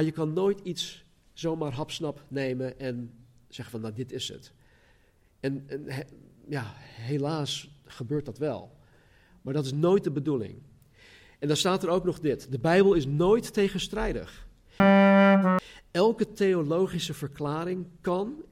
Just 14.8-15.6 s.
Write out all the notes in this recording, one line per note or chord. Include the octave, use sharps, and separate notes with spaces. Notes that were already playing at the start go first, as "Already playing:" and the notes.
Already playing: G3
F#3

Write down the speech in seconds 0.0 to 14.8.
je kan nooit iets zomaar hapsnap nemen en zeggen van nou dit is het. En, en ja, helaas gebeurt dat wel. Maar dat is nooit de bedoeling. En dan staat er ook nog dit: de Bijbel is nooit tegenstrijdig.